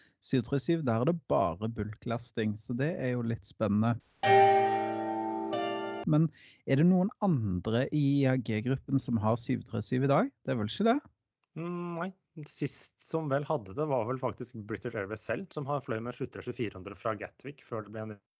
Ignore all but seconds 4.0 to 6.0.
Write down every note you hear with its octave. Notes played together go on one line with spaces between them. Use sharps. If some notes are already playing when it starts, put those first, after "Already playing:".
A2 G3 D#5 G5
D5 F5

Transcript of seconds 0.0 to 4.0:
737, der er det bare bulklasting, så det er jo litt spennende.